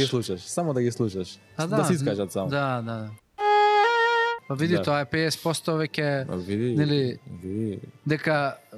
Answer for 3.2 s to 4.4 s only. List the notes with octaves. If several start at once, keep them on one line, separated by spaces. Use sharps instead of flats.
G#4
A#4